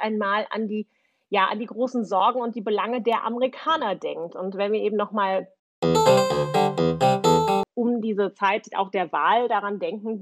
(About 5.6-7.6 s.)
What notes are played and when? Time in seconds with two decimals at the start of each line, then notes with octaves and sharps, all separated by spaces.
5.83 E2
5.95 A4
6.06 C3 G3 C5
6.17 C5
6.31 D2
6.54 D3 G3
6.78 E2
7.01 C3 G3
7.24 E2 A4
7.48 G3